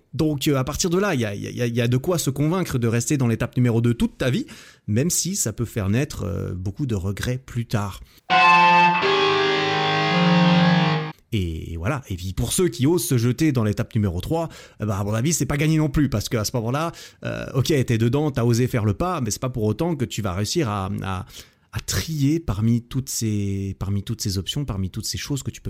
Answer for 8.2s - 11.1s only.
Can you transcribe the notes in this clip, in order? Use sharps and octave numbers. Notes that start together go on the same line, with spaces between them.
F3 C5 F#5
A5
D#3 G4 G#4
F3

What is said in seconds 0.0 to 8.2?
Donc euh, à partir de là, il y a, y, a, y a de quoi se convaincre de rester dans l'étape numéro 2 toute ta vie, même si ça peut faire naître euh, beaucoup de regrets plus tard.